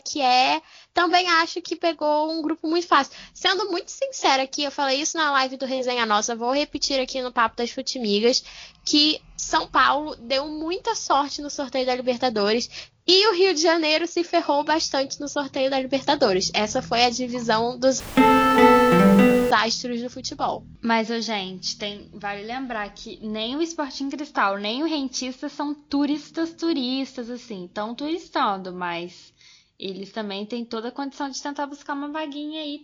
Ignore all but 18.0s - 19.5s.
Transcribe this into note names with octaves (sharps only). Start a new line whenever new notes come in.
C4 A4
B3 A4
F3
G3
B3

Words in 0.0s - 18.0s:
que é. Também acho que pegou um grupo muito fácil. Sendo muito sincera aqui, eu falei isso na live do Resenha Nossa, vou repetir aqui no Papo das Futimigas, que São Paulo deu muita sorte no sorteio da Libertadores e o Rio de Janeiro se ferrou bastante no sorteio da Libertadores. Essa foi a divisão dos